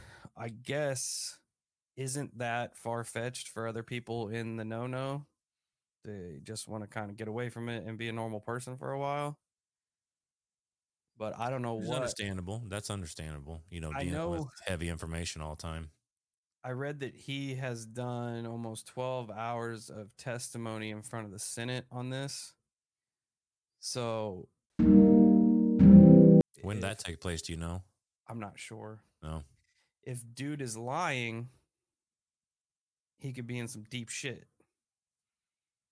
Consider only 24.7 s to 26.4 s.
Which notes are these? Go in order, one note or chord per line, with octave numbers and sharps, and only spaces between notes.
G3 A#3 D#4
E3 G3 C4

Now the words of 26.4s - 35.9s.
when that take place? Do you know? I'm not sure. No if dude is lying, he could be in some deep shit.